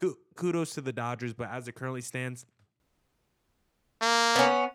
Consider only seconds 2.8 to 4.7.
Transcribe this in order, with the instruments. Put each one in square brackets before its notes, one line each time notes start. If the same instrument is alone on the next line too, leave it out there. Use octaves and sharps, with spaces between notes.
[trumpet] A#3
[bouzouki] B3 C#4